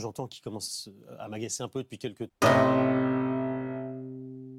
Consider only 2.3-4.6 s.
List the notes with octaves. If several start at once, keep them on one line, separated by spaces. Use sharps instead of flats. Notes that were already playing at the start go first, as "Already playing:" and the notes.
A1 A2 C3 D#5